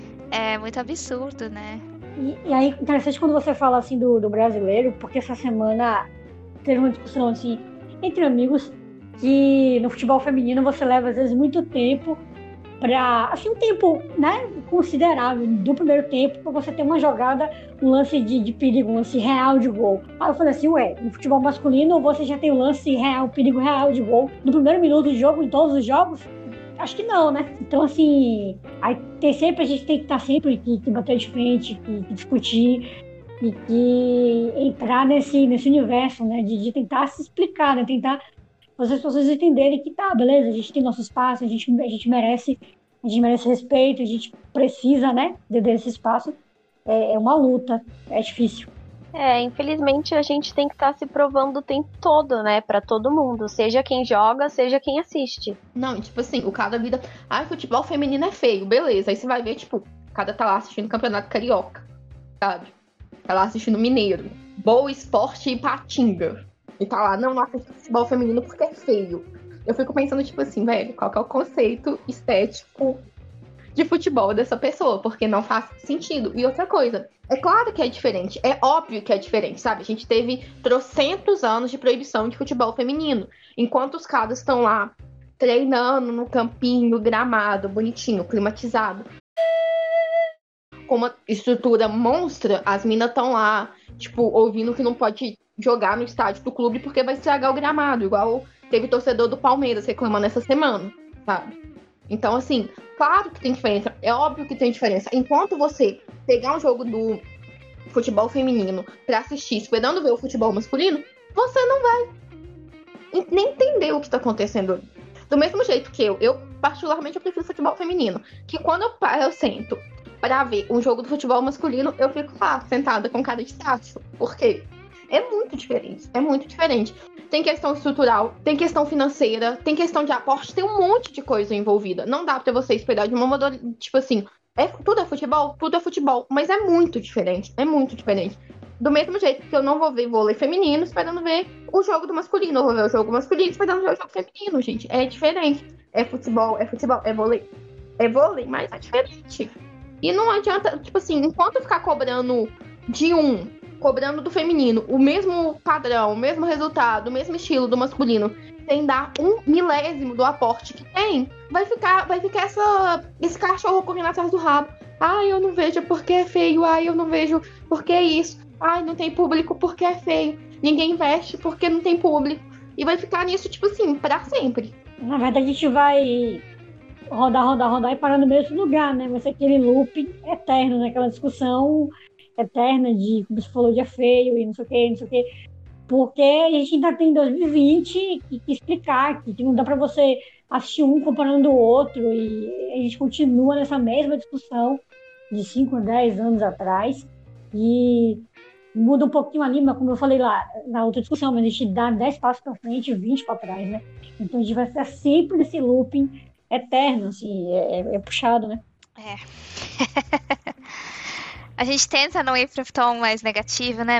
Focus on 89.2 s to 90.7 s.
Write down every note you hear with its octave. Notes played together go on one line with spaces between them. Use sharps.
E5